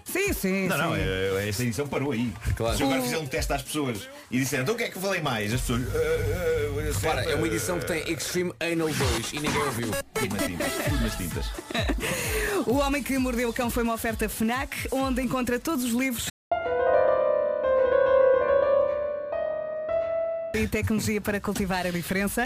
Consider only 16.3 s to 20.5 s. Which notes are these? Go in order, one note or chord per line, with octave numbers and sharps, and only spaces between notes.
F5
B4
C5
D#5
D5
D5
C5
B4
C5
C#5
C5
B4
C5
D5
C#5
D5
D#5
E5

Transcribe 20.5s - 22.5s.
e tecnologia para cultivar a diferença.